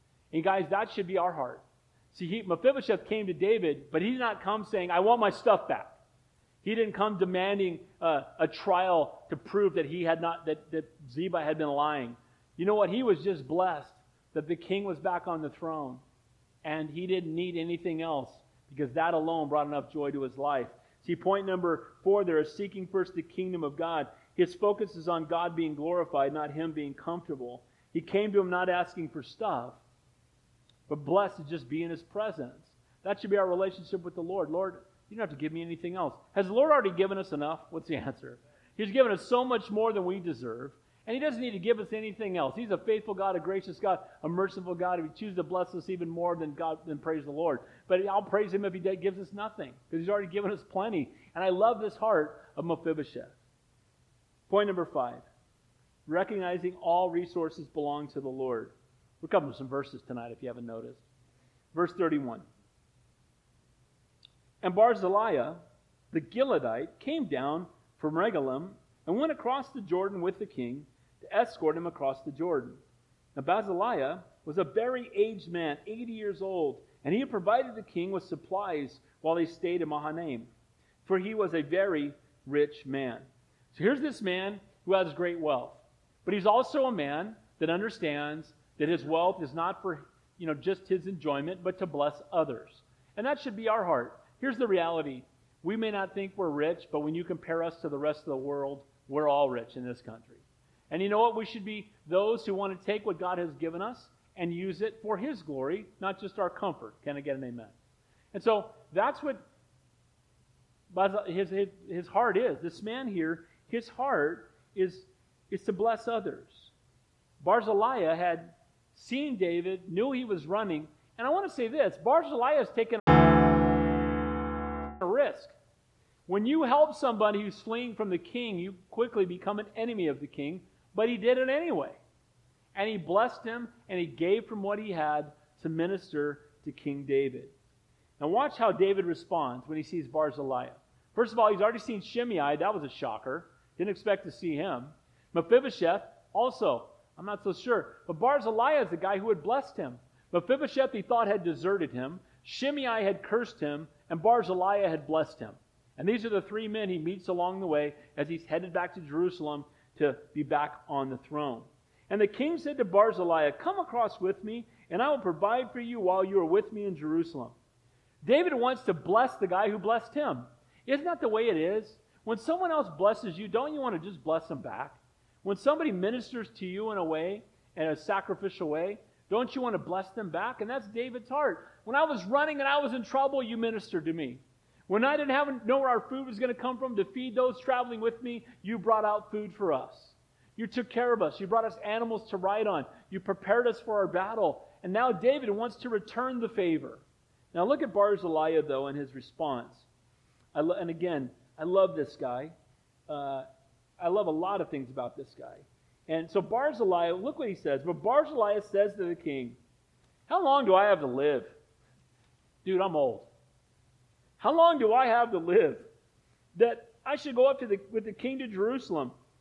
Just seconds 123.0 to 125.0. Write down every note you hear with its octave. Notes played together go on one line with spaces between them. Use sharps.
D2 D3 E3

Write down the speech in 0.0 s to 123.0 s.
And guys, that should be our heart. See, he, Mephibosheth came to David, but he did not come saying, I want my stuff back. He didn't come demanding uh, a trial to prove that he had not, that, that Ziba had been lying. You know what? He was just blessed that the king was back on the throne, and he didn't need anything else because that alone brought enough joy to his life. See, point number four there is seeking first the kingdom of God. His focus is on God being glorified, not him being comfortable. He came to him not asking for stuff, but blessed to just be in his presence. That should be our relationship with the Lord. Lord, you don't have to give me anything else. Has the Lord already given us enough? What's the answer? He's given us so much more than we deserve. And He doesn't need to give us anything else. He's a faithful God, a gracious God, a merciful God. If He chooses to bless us even more than God, then praise the Lord. But I'll praise Him if He gives us nothing, because He's already given us plenty. And I love this heart of Mephibosheth. Point number five recognizing all resources belong to the Lord. We're covering some verses tonight if you haven't noticed. Verse 31. And Barzillai, the Gileadite, came down from Rogelim and went across the Jordan with the king to escort him across the Jordan. Now Barzillai was a very aged man, 80 years old, and he had provided the king with supplies while he stayed in Mahanaim, for he was a very rich man. So here's this man who has great wealth, but he's also a man that understands that his wealth is not for you know just his enjoyment, but to bless others. And that should be our heart. Here's the reality. We may not think we're rich, but when you compare us to the rest of the world, we're all rich in this country. And you know what? We should be those who want to take what God has given us and use it for His glory, not just our comfort. Can I get an amen? And so that's what his, his, his heart is. This man here, his heart is, is to bless others. Barzillai had seen David, knew he was running, and I want to say this Barzillai has taken